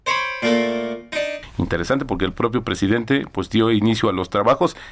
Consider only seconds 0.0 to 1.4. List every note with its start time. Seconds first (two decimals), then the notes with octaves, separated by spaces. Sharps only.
0.06 C5 C#5 B5 D6
0.42 A#2 A3 A#3
1.12 D4 D#4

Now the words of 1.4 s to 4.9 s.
Interesante porque el propio presidente pues dio inicio a los trabajos.